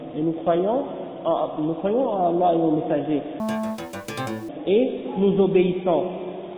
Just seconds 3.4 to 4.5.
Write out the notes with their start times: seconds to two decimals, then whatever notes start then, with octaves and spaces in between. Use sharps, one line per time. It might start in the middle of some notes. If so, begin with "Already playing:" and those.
Already playing: A3
3.49 D3
3.63 G2
3.78 E2
3.93 G2
4.08 D3
4.17 C3
4.27 A2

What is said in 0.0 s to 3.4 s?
et nous croyons en, nous croyons en Allah et au messager,